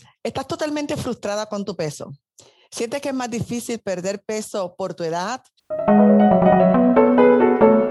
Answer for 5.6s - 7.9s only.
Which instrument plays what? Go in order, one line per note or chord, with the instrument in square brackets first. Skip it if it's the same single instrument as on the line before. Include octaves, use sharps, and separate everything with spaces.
[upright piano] D#5
E5
[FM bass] G#3 [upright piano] D#5 F#5
[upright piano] B4 D#5
C#5 E5
D#5 F#5
[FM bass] F#3 [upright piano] C#5 E5
[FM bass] F#3
[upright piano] D#5 F#5
[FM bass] F#3
[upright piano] C#5 E5
[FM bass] B3
[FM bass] B3 [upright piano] A4 C#5
[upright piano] G#4 B4
F#4 A4
[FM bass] A3 [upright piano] A4 C#5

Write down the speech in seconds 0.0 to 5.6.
¿estás totalmente frustrada con tu peso? ¿Sientes que es más difícil perder peso por tu edad?